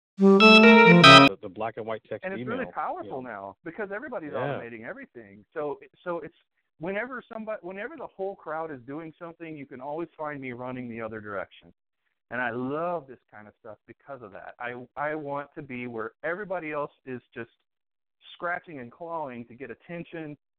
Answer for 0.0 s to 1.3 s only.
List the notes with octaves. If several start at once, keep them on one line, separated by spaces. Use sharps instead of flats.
G3
A3 E6
A#4
F3
C#3 E5 G5 D#6